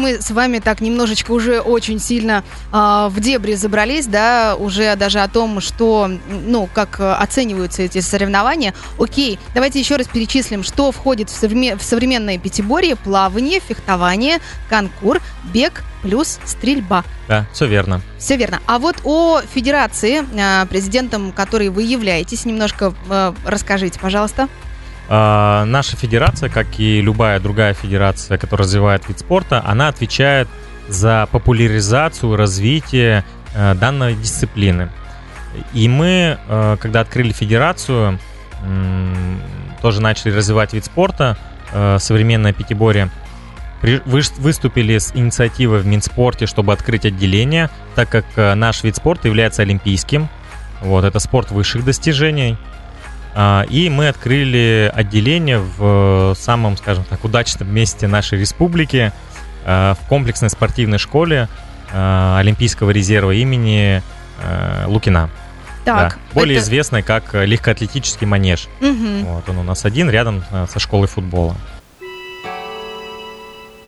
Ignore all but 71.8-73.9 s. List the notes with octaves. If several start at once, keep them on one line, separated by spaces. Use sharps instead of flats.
F#4 B5 E6 B6
F#3 A3 G4 D6 G#6